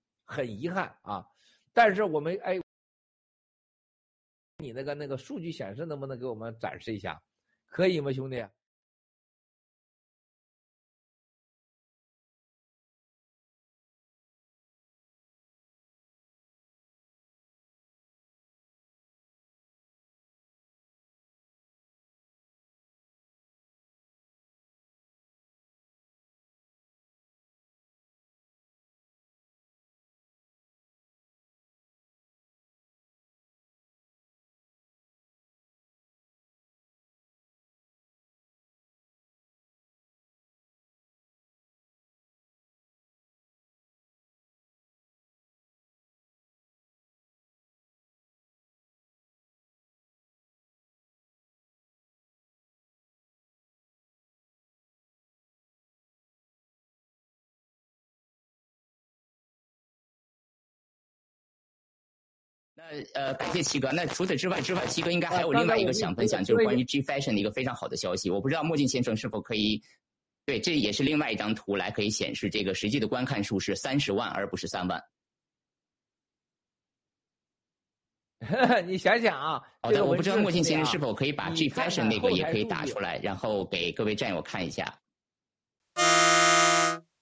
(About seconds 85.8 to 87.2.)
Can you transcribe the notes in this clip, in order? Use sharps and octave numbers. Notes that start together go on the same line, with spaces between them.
E3 F4 D#5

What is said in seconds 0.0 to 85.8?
很遗憾啊。但是我们哎，你那个那个数据显示能不能给我们展示一下？可以吗，兄弟？那呃，感谢七哥。那除此之外，之外，七哥应该还有另外一个想分享，就是关于 G Fashion 的一个非常好的消息。我不知道墨镜先生是否可以，对，这也是另外一张图来可以显示这个实际的观看数是三十万，而不是三万。你想想啊，好的，我不知道墨镜先生是否可以把 G Fashion 那个也可以打出来，然后给各位战友看一下。